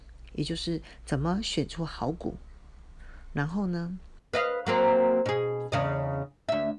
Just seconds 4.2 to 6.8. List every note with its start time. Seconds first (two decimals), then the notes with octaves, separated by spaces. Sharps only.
4.33 B4 D#5 F5
4.66 F#3 A#3 C4
5.26 B2 G#4
5.72 E2 C#3 D#5
6.49 D2 E5